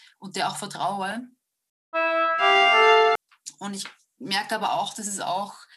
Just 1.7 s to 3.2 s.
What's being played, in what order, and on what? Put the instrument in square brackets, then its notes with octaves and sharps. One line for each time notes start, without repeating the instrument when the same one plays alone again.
[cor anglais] E4
[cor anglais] G4 [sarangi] F5
[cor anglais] A4